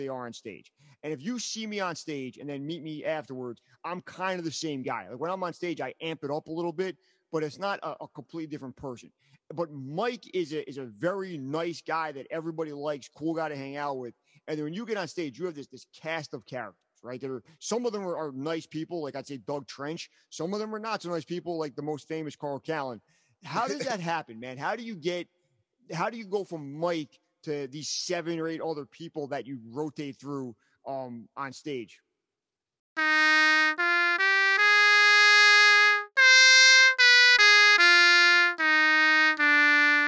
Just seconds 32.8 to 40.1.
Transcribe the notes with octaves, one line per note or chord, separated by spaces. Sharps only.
D#4
F4
G4
G#4
C5
B4
G#4
F4
D#4
D4